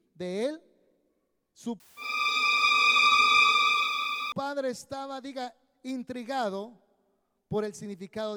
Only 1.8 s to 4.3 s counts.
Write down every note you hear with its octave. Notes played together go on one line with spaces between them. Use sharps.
D6 D#6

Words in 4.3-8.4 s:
padre estaba, diga, intrigado por el significado